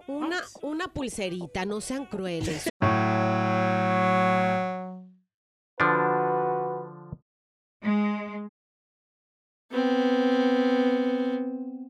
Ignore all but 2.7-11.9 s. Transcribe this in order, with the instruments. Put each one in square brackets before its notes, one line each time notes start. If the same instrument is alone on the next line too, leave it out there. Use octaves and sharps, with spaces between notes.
[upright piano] A2 [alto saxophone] F#3
[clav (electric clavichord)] D3 F3 D4 [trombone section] F#4 B4
[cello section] G#3
[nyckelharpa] B3 C4